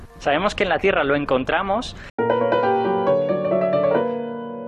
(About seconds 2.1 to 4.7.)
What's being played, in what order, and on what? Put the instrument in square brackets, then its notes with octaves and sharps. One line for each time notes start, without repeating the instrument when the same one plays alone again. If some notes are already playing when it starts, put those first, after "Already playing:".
[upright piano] A#2 A#4
B4
A#3 C#5
B4
A#3 G4
F#3 G4
D3 C#5
F#3 D5
D5
F#3 E5
E5
D3 D5
C#5
A#4
A#3 B4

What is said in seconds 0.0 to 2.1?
Sabemos que en la Tierra lo encontramos,